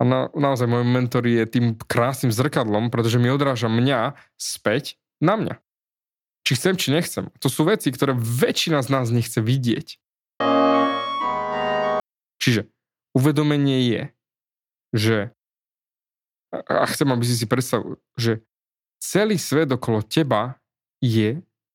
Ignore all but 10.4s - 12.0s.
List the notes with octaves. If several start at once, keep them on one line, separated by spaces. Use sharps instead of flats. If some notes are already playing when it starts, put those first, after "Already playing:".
Already playing: A#2 A#3 C#4 D#5
C#6
D#2 D#3 G#3 B3 D#4 B5
A#5
C#6